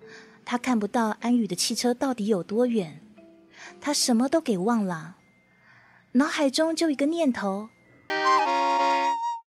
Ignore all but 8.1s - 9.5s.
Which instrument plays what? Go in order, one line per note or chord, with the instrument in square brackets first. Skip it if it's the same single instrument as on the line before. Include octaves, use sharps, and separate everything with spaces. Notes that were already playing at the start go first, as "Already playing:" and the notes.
Already playing: [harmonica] D#4 G4
[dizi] C6
[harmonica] D#4 [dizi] G#5
[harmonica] C#4 F4 [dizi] A#5
[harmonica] C#4 F4